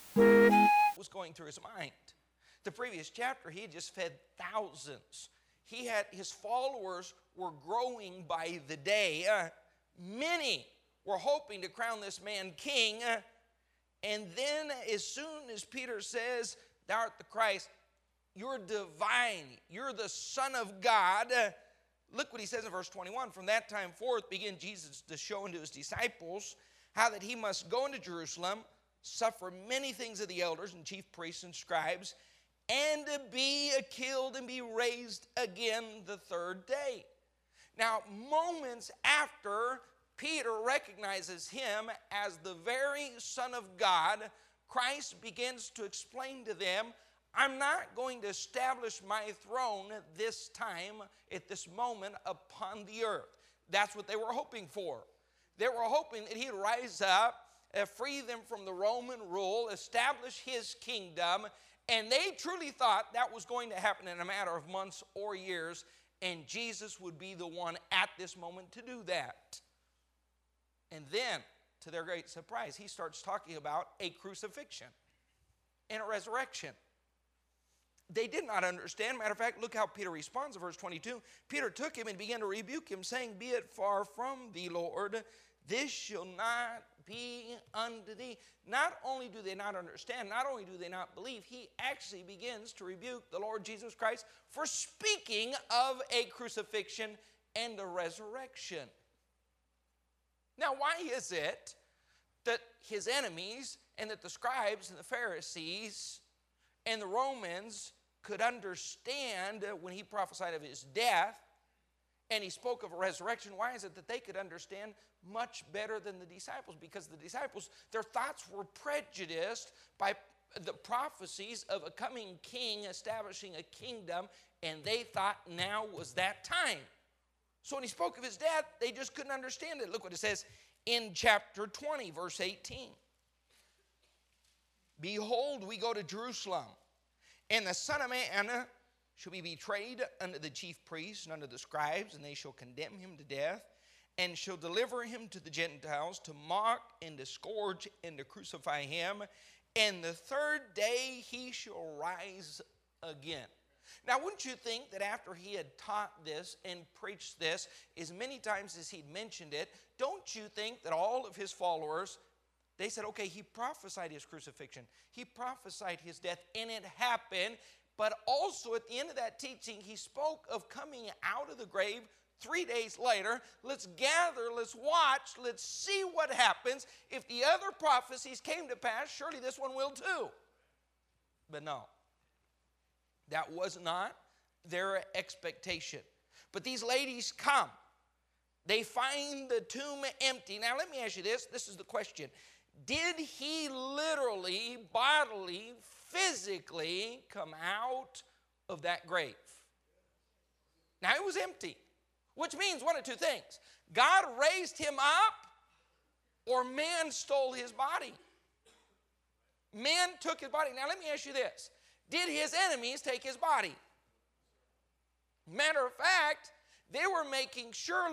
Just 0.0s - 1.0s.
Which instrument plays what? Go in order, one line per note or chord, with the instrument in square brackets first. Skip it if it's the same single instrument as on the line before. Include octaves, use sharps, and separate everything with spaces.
[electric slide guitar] G#3 B3 E4 G#4 [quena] A#4
[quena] G#5